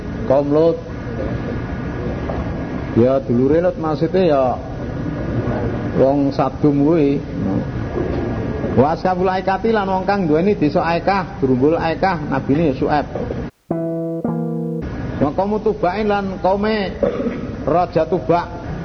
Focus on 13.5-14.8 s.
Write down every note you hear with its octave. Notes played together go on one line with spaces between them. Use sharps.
E3
E3 A#3